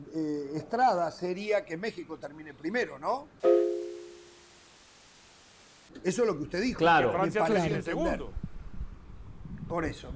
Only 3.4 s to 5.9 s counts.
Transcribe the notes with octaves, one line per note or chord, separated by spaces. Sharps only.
F4 G#4 C5 E5 F5